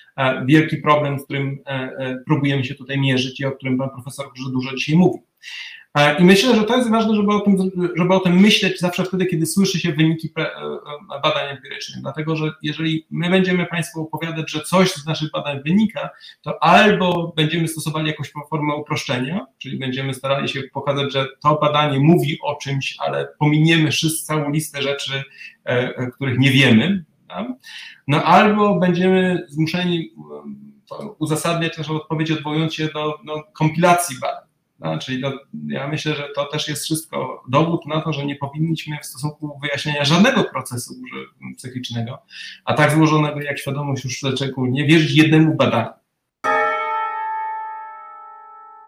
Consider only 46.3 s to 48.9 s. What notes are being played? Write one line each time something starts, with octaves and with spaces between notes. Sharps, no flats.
A4 D#5 G#5